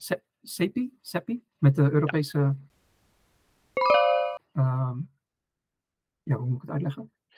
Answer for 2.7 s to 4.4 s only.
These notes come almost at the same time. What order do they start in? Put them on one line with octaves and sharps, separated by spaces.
C5 B5 D6 D5 F5